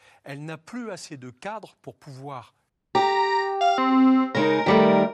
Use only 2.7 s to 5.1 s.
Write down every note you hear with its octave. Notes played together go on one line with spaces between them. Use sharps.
G4 A#5
F5
C4
C#3 G#3 D#4 A#4
D#3 G3 A3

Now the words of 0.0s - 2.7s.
Elle n'a plus assez de cadres pour pouvoir